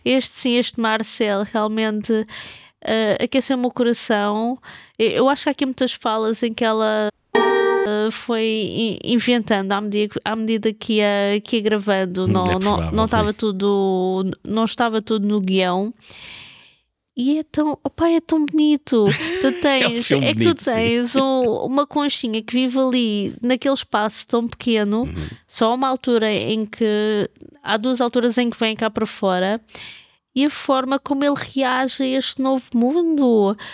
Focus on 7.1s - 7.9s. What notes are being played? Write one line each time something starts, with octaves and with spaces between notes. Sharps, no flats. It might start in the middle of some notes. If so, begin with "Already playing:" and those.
G4 A#4